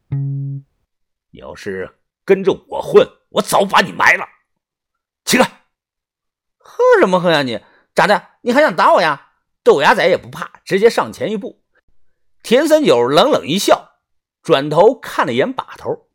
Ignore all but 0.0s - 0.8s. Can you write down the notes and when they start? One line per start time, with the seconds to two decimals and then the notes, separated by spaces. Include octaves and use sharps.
0.12 C#3